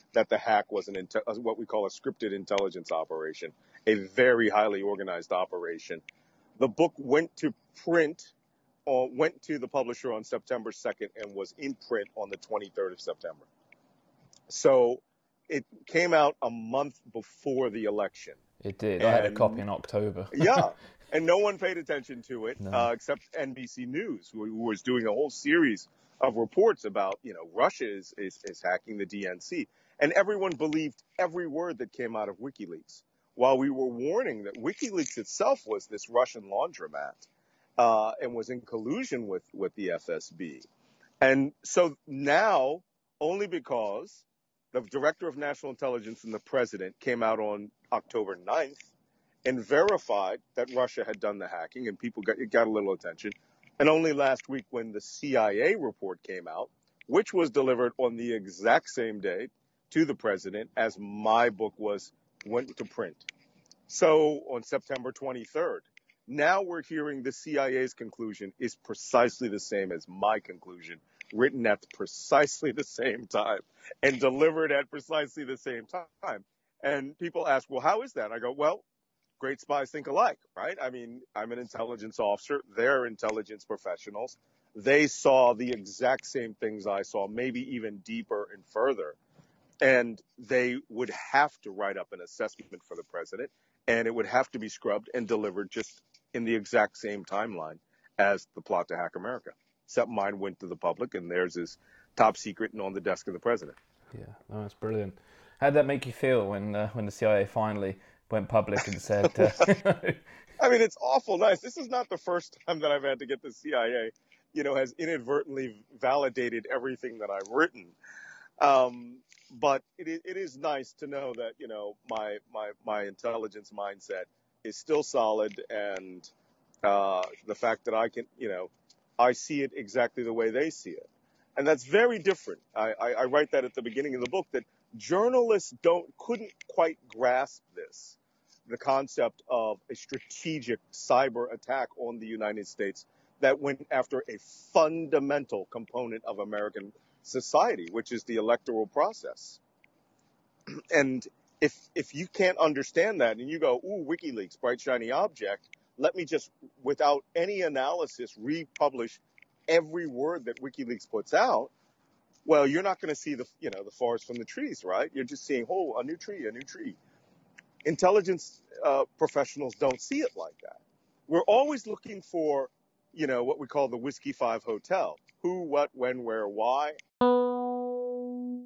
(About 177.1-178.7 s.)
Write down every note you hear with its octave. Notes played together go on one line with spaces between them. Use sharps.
B3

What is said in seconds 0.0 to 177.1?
that the hack was an uh, what we call a scripted intelligence operation, a very highly organized operation. The book went to print, uh, went to the publisher on September 2nd and was in print on the 23rd of September. So it came out a month before the election. It did. And, I had a copy in October. yeah, and no one paid attention to it no. uh, except NBC News, who, who, was doing a whole series of reports about, you know, Russia is, is, is hacking the DNC. And everyone believed every word that came out of WikiLeaks, while we were warning that WikiLeaks itself was this Russian laundromat uh, and was in collusion with, with the FSB. And so now, only because the director of national intelligence and the president came out on October 9th and verified that Russia had done the hacking and people got, got a little attention. And only last week when the CIA report came out, which was delivered on the exact same day to the president as my book was went to print. So on September 23rd, now we're hearing the CIA's conclusion is precisely the same as my conclusion written at precisely the same time and delivered at precisely the same time. And people ask, well, how is that? I go, well, great spies think alike, right? I mean, I'm an intelligence officer. They're intelligence professionals. They saw the exact same things I saw, maybe even deeper and further. And they would have to write up an assessment for the president and it would have to be scrubbed and delivered just in the exact same timeline as the plot to hack America except mine went to the public, and theirs is top secret and on the desk of the president. Yeah, no, that's brilliant. How did that make you feel when uh, when the CIA finally went public and said? Uh... I mean, it's awful nice. This is not the first time that I've had to get the CIA, you know, has inadvertently validated everything that I've written. Um, but it, it is nice to know that you know my my my intelligence mindset is still solid, and uh, the fact that I can you know I see it exactly the way they see it, and that's very different. I, I, I write that at the beginning of the book that journalists don't couldn't quite grasp this, the concept of a strategic cyber attack on the United States that went after a fundamental component of American society, which is the electoral process. and if if you can't understand that and you go, ooh, WikiLeaks, bright shiny object, let me just without any analysis republish every word that WikiLeaks puts out, well, you're not going to see the you know the forest from the trees, right? You're just seeing, oh, a new tree, a new tree. Intelligence uh, professionals don't see it like that. We're always looking for, you know, what we call the Whiskey Five Hotel: who, what, when, where, why,